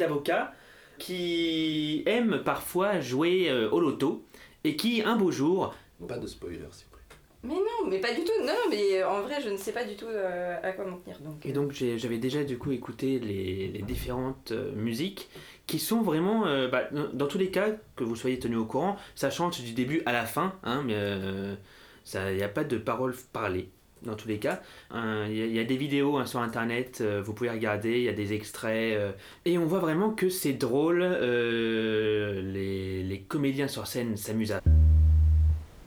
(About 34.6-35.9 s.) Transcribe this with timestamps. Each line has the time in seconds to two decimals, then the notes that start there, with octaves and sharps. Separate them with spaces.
34.66 D#2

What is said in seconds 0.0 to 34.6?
d'avocats qui aime parfois jouer euh, au loto et qui, un beau jour, Pas de spoiler, s'il vous plaît. Mais non, mais pas du tout. Non, non, mais en vrai, je ne sais pas du tout euh, à quoi m'en tenir. Donc, Et donc j'ai- j'avais déjà du coup écouté les, les différentes euh, musiques qui sont vraiment, euh, bah, dans, tous les cas, que vous soyez tenu au courant, ça chante du début à la fin, hein, mais euh, il n'y a pas de paroles parlées. Dans tous les cas, il y, a- il y a des vidéos hein, sur internet, euh, vous pouvez regarder, il y a des extraits, euh, et on voit vraiment que c'est drôle, euh, les, les comédiens sur scène s'amusent à